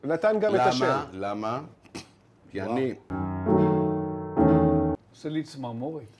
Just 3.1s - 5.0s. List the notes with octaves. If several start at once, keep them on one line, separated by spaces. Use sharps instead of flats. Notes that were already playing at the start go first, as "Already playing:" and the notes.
Already playing: F#2 D#3
D#3 F#3 A3
E2 D#3 A3 C#4